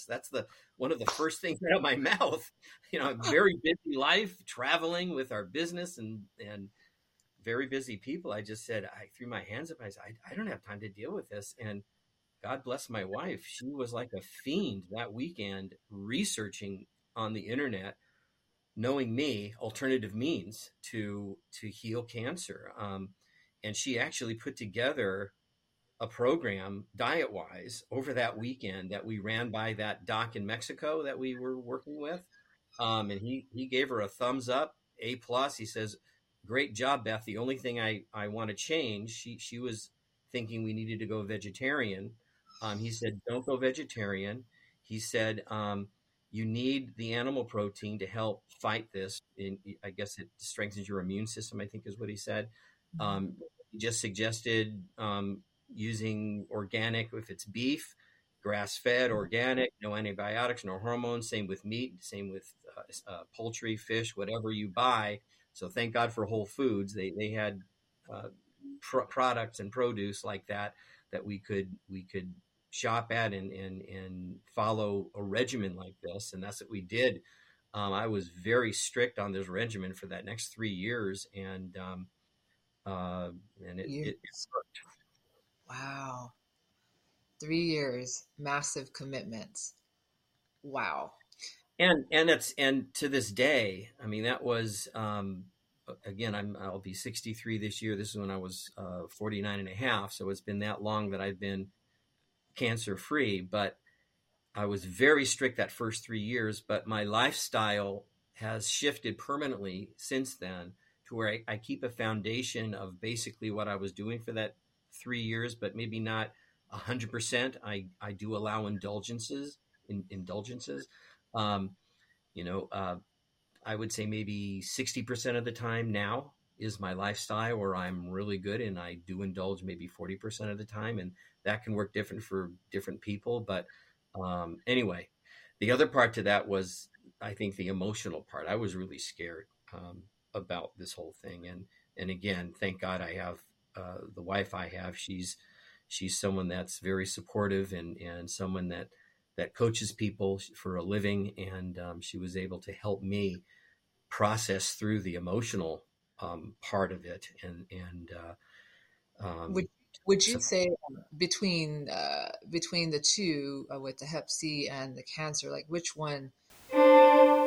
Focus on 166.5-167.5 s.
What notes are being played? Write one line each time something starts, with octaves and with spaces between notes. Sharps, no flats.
D4 C5